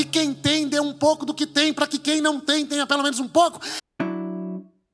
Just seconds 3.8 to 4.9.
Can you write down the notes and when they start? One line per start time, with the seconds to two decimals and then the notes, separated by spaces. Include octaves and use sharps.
4.00 F#3 D4 E4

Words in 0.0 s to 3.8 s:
quem tem dê um pouco do que tem, para que quem não tem tenha pelo menos um pouco.